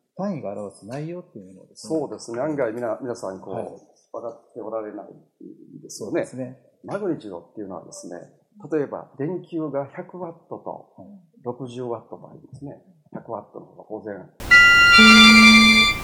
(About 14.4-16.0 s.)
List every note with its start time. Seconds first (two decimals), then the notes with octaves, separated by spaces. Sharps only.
14.51 F6 B6
14.98 A3 D6 C7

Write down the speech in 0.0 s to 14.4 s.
単位が表す内容っていうのをですね、そうですね。案外皆皆さんこう、はい分かっておられないんですよねそうで。すね。マグニチュードっていうのはですね、例えば電球が100ワットと 60ワットの場合ですね、100ワットの方が当然